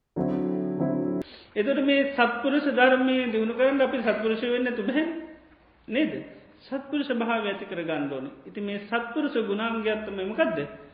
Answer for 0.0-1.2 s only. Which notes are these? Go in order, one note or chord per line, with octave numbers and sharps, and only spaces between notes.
D3 F#3 C4 E4
D3 F#3 C4 E4